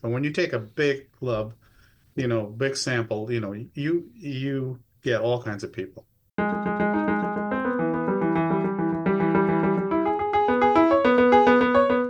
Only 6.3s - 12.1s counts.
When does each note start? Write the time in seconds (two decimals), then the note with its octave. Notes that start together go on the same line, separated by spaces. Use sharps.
6.38 G#3
6.52 G#3
6.66 G#3
6.80 G#3
6.94 D#4
7.08 G#3
7.22 G#3
7.36 G#3
7.51 C4
7.65 B3
7.79 E3
7.94 B3
8.08 G3
8.21 E3
8.35 E3
8.50 G3
8.64 G3
8.78 E3
8.92 E3
9.06 G3
9.20 E3
9.35 G3
9.48 E3
9.63 G3
9.77 G3
9.91 E4
10.05 G#4
10.19 G#4
10.33 G#4
10.48 B3
10.61 G#4
10.75 E4
10.91 C#5
11.05 B3
11.18 B3
11.32 G#4
11.47 B3
11.61 B3
11.75 C#5
11.90 B3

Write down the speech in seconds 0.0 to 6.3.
But when you take a big club you know, big sample, you know, you you get all kinds of people.